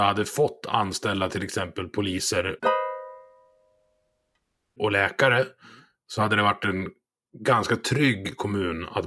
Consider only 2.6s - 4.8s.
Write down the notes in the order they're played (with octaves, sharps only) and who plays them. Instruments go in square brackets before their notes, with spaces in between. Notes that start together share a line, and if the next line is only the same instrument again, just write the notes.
[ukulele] B4 C5 D#5 B5